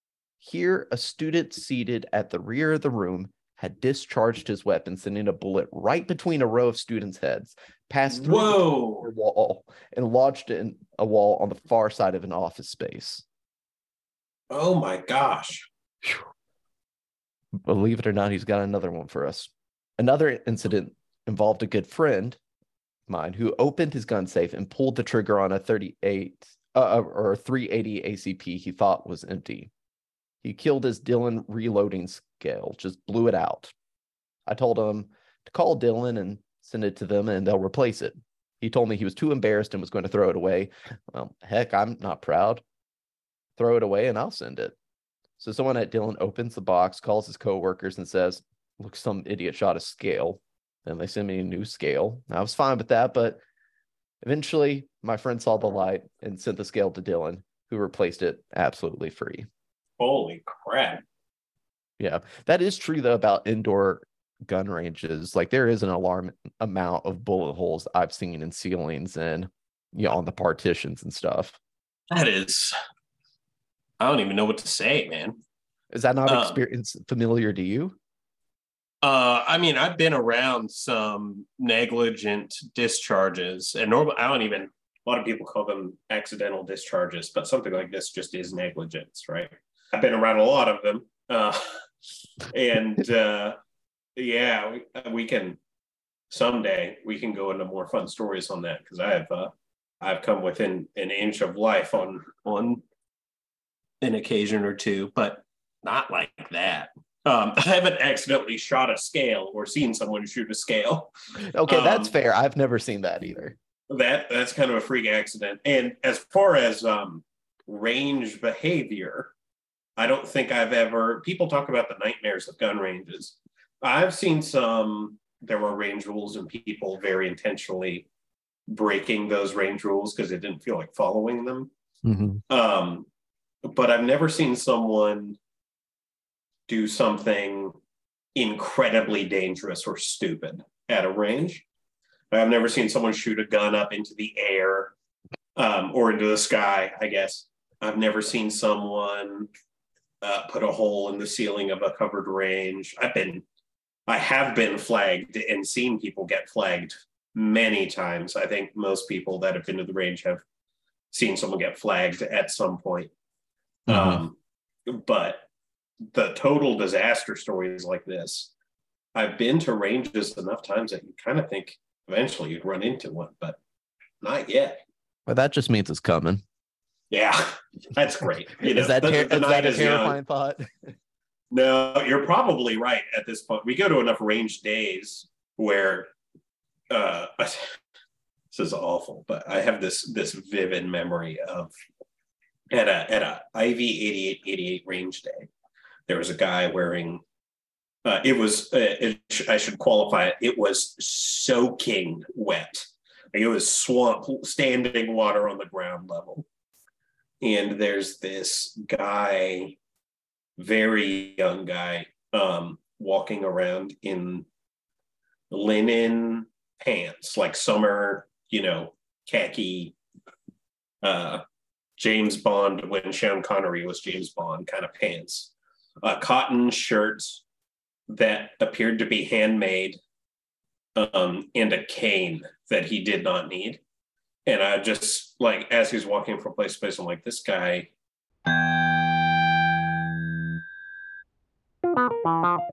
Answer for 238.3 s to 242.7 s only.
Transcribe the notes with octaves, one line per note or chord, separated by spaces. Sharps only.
E2 G5 G6 G#6
F4
B3
A#4
E3
F3
F5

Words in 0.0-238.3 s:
Here, a student seated at the rear of the room had discharged his weapon, sending a bullet right between a row of students' heads, passed through the wall, and lodged in a wall on the far side of an office space. Oh my gosh. Believe it or not, he's got another one for us. Another incident involved a good friend of mine who opened his gun safe and pulled the trigger on a 38 uh, or 380 ACP he thought was empty. He killed his Dillon reloading scale, just blew it out. I told him to call Dillon and send it to them and they'll replace it. He told me he was too embarrassed and was going to throw it away. Well, heck, I'm not proud. Throw it away and I'll send it. So someone at Dillon opens the box, calls his coworkers, and says, "Look, some idiot shot a scale." Then they send me a new scale. I was fine with that, but eventually my friend saw the light and sent the scale to Dillon, who replaced it absolutely free. Holy crap. Yeah, that is true though about indoor gun ranges. Like there is an alarm amount of bullet holes I've seen in ceilings and you know on the partitions and stuff. That is I don't even know what to say, man. Is that not Um, experience familiar to you? Uh, I mean, I've been around some negligent discharges, and normal. I don't even. A lot of people call them accidental discharges, but something like this just is negligence, right? I've been around a lot of them, uh, and uh, yeah, we, we can someday we can go into more fun stories on that because I have uh, I've come within an inch of life on on an occasion or two, but not like that. Um, I haven't accidentally shot a scale or seen someone shoot a scale. Okay, that's um, fair. I've never seen that either. That that's kind of a freak accident. And as far as um, range behavior, I don't think I've ever. People talk about the nightmares of gun ranges. I've seen some. There were range rules and people very intentionally breaking those range rules because they didn't feel like following them. Um, but I've never seen someone do something incredibly dangerous or stupid at a range. I've never seen someone shoot a gun up into the air um, or into the sky, I guess. I've never seen someone uh, put a hole in the ceiling of a covered range. I've been, I have been flagged and seen people get flagged many times. I think most people that have been to the range have seen someone get flagged at some point. Um, but the total disaster stories like this, I've been to ranges enough times that you kind of think eventually you'd run into one, but not yet. Well, that just means it's coming. Yeah, that's great. You know, is that, ter- the is that a is young. terrifying thought? No, you're probably right at this point. We go to enough range days where uh this is awful, but I have this this vivid memory of at a at a IV 8888 range day. There was a guy wearing uh, it was uh, it, I should qualify it. It was soaking wet. It was swamp, standing water on the ground level. And there's this guy very young guy um, walking around in linen pants, like summer, you know, khaki, uh, James Bond when Sean Connery was James Bond kind of pants, a cotton shirt that appeared to be handmade, um, and a cane that he did not need. And I just like as he's walking from place to place, I'm like, this guy